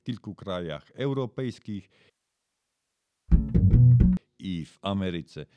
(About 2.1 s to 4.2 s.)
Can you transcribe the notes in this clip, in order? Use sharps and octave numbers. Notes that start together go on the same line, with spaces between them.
C#3 A3
G#1 F#2
F2 B2
F#3 D#4